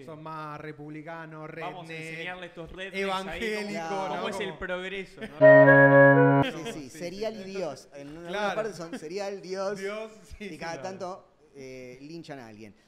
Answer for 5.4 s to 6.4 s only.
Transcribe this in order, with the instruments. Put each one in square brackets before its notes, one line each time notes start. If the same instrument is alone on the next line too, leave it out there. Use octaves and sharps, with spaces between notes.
[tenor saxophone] C#3 [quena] D#5
[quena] C#5
C#5
B4